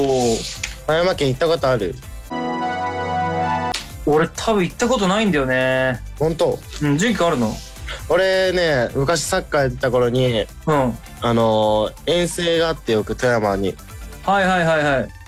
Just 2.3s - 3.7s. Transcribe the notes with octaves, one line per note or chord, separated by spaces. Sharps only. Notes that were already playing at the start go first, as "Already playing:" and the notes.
Already playing: F#2 E3 B3 B5
F#5
F#5
A5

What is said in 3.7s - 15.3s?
俺多分行ったことないんだよね。本当？うん、純くんあるの？俺ね昔サッカーやってた頃にうん。あのー遠征があってよく富山にはいはいはいはい。